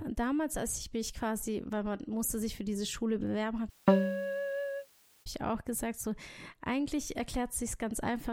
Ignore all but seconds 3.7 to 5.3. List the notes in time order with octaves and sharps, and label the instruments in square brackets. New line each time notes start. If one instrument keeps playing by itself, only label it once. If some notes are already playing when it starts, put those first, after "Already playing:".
[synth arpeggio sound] G3 [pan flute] C#5